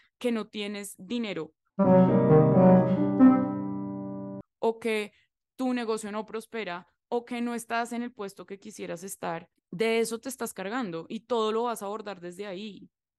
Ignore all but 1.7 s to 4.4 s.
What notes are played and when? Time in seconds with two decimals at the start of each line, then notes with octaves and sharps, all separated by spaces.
1.79 G3
1.84 C3 F#3
2.08 G3 A#3 D#4
2.29 C3 D#3
2.52 F#3 G3 A#3 D#4
2.75 G3
2.97 D4 G4
3.20 G3 C4